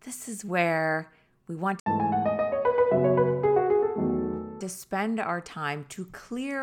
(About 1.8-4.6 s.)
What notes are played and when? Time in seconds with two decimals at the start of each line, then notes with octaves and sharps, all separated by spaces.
1.86 G#2 E3 A3 A5
2.00 G#5
2.12 F#5
2.26 D#5
2.39 D#5
2.52 C#5
2.65 B4
2.78 B4
2.91 F#2 C#3 F#3 B3 E5
3.04 C#5
3.17 B4
3.43 G#4
3.56 F#4
3.70 G#4
3.82 A4
3.96 E2 D#3 F#3 A3